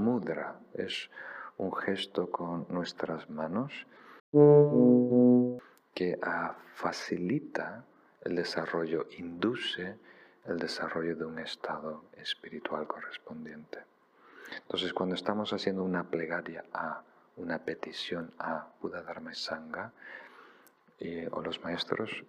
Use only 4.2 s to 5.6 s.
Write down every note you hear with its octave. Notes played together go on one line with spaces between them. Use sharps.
D3
B2
B2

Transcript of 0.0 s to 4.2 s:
mudra, es un gesto con nuestras manos